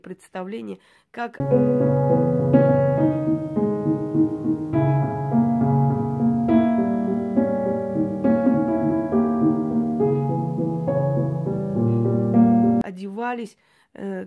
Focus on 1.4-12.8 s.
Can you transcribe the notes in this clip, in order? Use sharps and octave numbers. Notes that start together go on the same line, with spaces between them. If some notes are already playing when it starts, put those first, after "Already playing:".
Already playing: C#3 C#4
G#3 B3
C#3 C#4
E3 B3
C#3
C#4
C#3
D#3 D#4
D#3
G#3
D#3
D#3
D#3
C#3 E4
C#3
A#3
C#3
C#3
A#3
A#3 E4
G3
G3
G3 C#4
G3
D#3
A#3 C#4
C#4
D#3
E4
D#3
E4
A#3 G4
D#3
A#3
C#3 G#4
E3
E3
C#3 C#5
E3
G3
A#2
G3
A#3
G3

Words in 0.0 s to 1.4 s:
представление, как